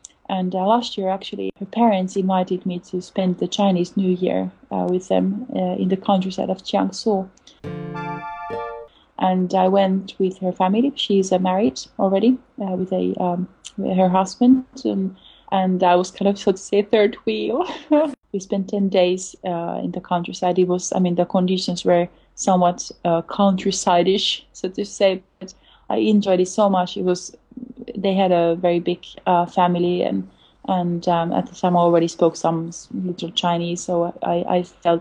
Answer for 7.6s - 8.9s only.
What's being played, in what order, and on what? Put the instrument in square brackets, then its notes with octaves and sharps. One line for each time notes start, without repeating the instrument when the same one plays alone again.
[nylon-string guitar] D3 F3
[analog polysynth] F5 A5 D6
[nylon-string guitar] A#4 D5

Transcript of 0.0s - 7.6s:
and uh, last year, actually, her parents invited me to spend the Chinese New Year uh, with them uh, in the countryside of Jiangsu.